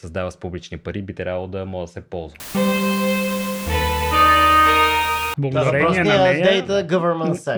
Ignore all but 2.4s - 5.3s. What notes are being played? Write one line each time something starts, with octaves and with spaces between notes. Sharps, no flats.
G3 C5
D#2 A4 B4
D#4 D5
A#4 D#6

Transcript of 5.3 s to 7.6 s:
Да, Благодарение въпросният на нея... Data Government Act.